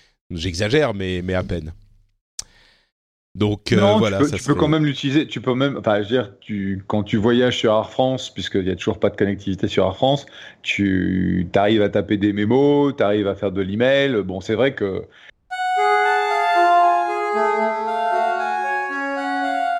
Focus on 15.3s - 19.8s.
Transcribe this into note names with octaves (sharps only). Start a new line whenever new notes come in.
F#5
G#4
A5
F5
F4
G#5
G#4
A3
A3
F5
F#4
G#5
C#5
C#4
F#5
F5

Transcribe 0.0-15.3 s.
J'exagère, mais mais à peine. Donc euh, voilà, tu peux, quand même l'utiliser. Tu peux même, enfin, je veux dire, tu, quand tu voyages sur Air France, puisqu'il n'y a toujours pas de connectivité sur Air France, tu arrives à taper des mémos, tu arrives à faire de l'email. Bon, c'est vrai que